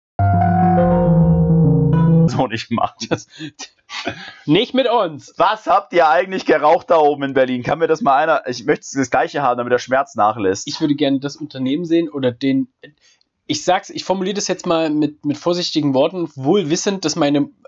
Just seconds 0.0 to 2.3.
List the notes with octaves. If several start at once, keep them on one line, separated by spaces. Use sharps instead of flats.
G2 F5
F3
F#5
F3
F3 F#5
A1 C5
F3 A#4
E3
D#2
D#2
E3
C#3
D#2
E3 B4
E3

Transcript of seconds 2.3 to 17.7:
so nicht machen. Nicht mit uns. Was habt ihr eigentlich geraucht da oben in Berlin? Kann mir das mal einer, ich möchte das gleiche haben, damit der Schmerz nachlässt. Ich würde gerne das Unternehmen sehen oder den. Ich sag's, ich formuliere das jetzt mal mit, mit vorsichtigen Worten, wohl wissend, dass meine